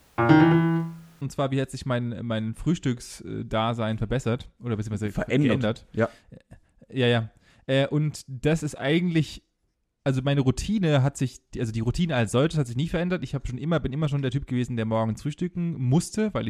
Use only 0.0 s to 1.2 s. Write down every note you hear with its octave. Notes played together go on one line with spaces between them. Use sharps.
A#2
D#3
E3
E3